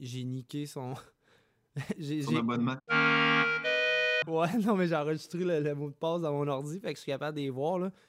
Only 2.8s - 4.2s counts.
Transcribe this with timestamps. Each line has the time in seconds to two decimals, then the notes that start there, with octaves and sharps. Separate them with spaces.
2.89 D#3 A#3 C#4 A#4
3.64 B4 D#5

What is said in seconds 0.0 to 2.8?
j'ai- j'ai niqué son. j'ai, Son j'ai- abonnement.